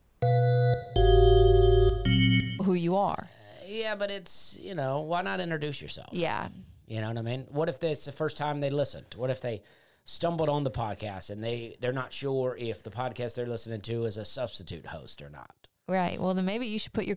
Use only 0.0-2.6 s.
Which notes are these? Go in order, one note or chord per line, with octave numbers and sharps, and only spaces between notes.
B2 B4 F5
F#1 G#2 F#4 G4 F5
A#2 F#3 C4